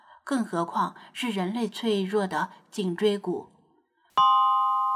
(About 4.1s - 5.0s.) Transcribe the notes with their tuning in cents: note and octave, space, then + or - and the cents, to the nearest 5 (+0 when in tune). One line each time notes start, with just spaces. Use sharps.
G#5 -45 C6 +0 D#6 +0